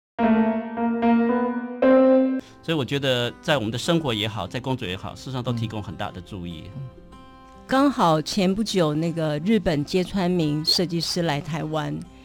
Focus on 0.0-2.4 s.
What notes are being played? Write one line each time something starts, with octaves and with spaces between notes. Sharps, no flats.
A#3
A3
A#3
A#3
B3
C4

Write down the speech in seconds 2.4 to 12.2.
所以我觉得，在我们的生活也好，在工作也好，事实上都提供很大的注意。刚好前不久，那个日本街川明设计师来台湾，